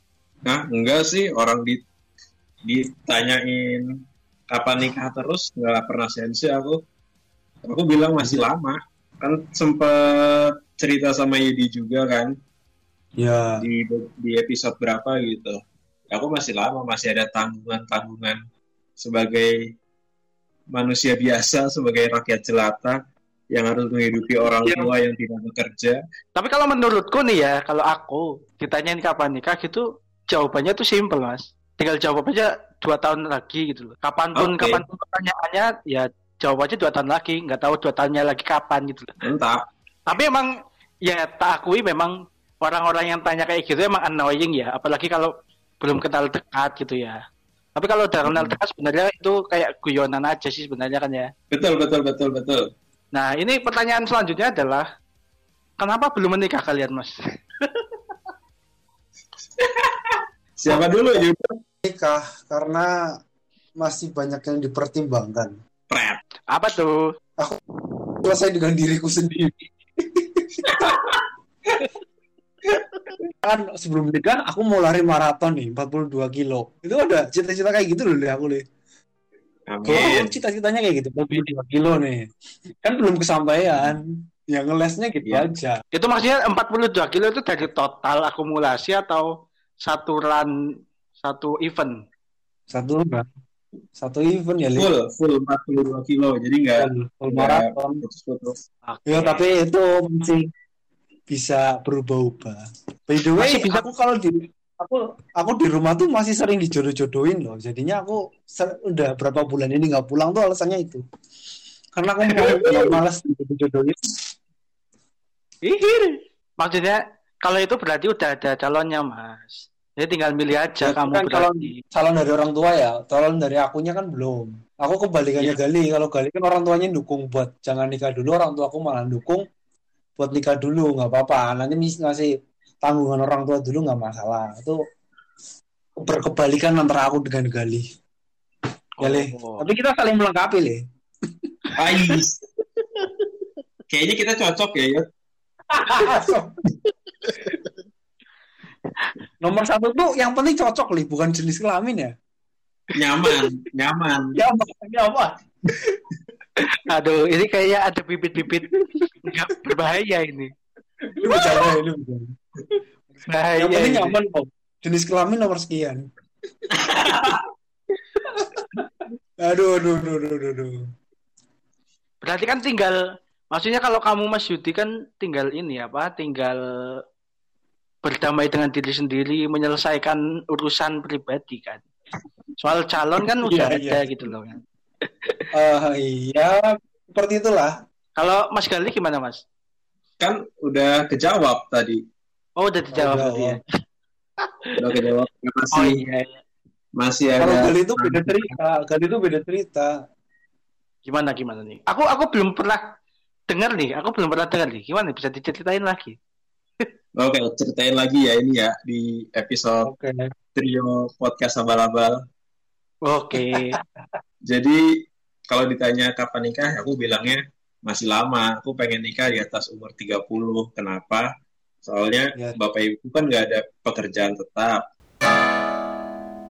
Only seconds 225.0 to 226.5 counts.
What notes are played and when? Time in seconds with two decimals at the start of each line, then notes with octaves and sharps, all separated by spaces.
225.21 G#3 B3 E4 F4 C#5 D5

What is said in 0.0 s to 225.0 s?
Nah, enggak sih orang di ditanyain kapan nikah terus nggak pernah sensi aku. Aku bilang masih lama. Kan sempet cerita sama Yudi juga kan. Ya. Di di episode berapa gitu. Aku masih lama, masih ada tanggungan-tanggungan sebagai manusia biasa, sebagai rakyat jelata yang harus menghidupi orang ya. tua yang tidak bekerja. Tapi kalau menurutku nih ya, kalau aku ditanyain kapan nikah gitu, jawabannya tuh simple mas. Tinggal jawab aja dua tahun lagi gitu loh. Kapan pun okay. kapan pun pertanyaannya ya jawab aja dua tahun lagi. Nggak tahu dua tahunnya lagi kapan gitu loh. Entah. Tapi emang ya tak akui memang orang-orang yang tanya kayak gitu emang annoying ya. Apalagi kalau belum kenal dekat gitu ya. Tapi kalau udah kenal dekat sebenarnya itu kayak guyonan aja sih sebenarnya kan ya. Betul betul betul betul. Nah ini pertanyaan selanjutnya adalah kenapa belum menikah kalian mas Siapa dulu ya? Nikah karena masih banyak yang dipertimbangkan. Pret. Apa tuh? Aku selesai dengan diriku sendiri. kan sebelum nikah aku mau lari maraton nih 42 kilo. Itu ada cita-cita kayak gitu loh aku nih. Kalau cita-citanya kayak gitu, mau 2 kilo nih. Kan belum kesampaian. Ya ngelesnya gitu ya. aja. Itu maksudnya 42 kilo itu dari total akumulasi atau satu run satu event? Satu run satu event ya full full 42 kilo. Jadi enggak full maraton. putus-putus okay. ya tapi itu masih bisa berubah-ubah. By the way bisa... aku kalau di aku aku di rumah tuh masih sering dijodoh-jodohin loh. Jadinya aku udah berapa bulan ini nggak pulang tuh alasannya itu. Karena aku mau malas dijodohin Ihir. maksudnya kalau itu berarti udah ada calonnya, Mas. Jadi tinggal milih aja ya, kamu kan calon, calon dari orang tua ya. Calon dari akunya kan belum. Aku kebalikannya ya. Gali. Kalau Gali kan orang tuanya dukung buat jangan nikah dulu. Orang tua aku malah dukung buat nikah dulu nggak apa-apa. Nanti ngasih tanggungan orang tua dulu nggak masalah. Itu berkebalikan antara aku dengan Gali. Gali. Oh. Tapi kita saling melengkapi, Le. Ais. Kayaknya kita cocok ya, ya. Nomor satu tuh yang penting cocok nih, bukan jenis kelamin ya. Nyaman, nyaman. Nyaman, nyaman. Aduh, ini kayaknya ada bibit-bibit nggak berbahaya ini. Ini berbahaya, ini berbahaya. Yang penting nyaman kok. Jenis kelamin nomor sekian. aduh, aduh, aduh, aduh, aduh. Berarti kan tinggal Maksudnya kalau kamu Mas Yudi kan tinggal ini apa? Tinggal berdamai dengan diri sendiri, menyelesaikan urusan pribadi kan. Soal calon kan udah Iya, ada gitu loh kan. Eh, iya, seperti itulah. Kalau Mas Gali gimana Mas? Kan udah kejawab tadi. Oh udah dijawab Udah, berarti ya. Udah kejawab. Masih Oh iya, iya. masih Kalau ada Gali itu beda cerita, Gali itu beda cerita. Gimana gimana nih? Aku aku belum pernah dengar nih. Aku belum pernah dengar nih. Gimana bisa diceritain lagi? Oke, ceritain lagi ya ini ya di episode Oke. trio podcast abal-abal. Oke. Jadi kalau ditanya kapan nikah, aku bilangnya masih lama. Aku pengen nikah di atas umur 30. Kenapa? Soalnya Ya. bapak ibu kan nggak ada pekerjaan tetap.